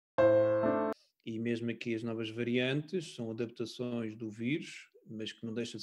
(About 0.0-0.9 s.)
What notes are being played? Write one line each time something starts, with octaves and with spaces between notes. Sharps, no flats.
A2 C5
A3 D4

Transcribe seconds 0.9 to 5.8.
E mesmo aqui as novas variantes são adaptações do vírus, mas que não deixa de